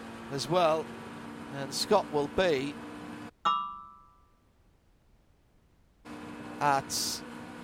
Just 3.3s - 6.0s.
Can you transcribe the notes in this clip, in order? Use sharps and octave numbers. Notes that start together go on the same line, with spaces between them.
B5 D6 E6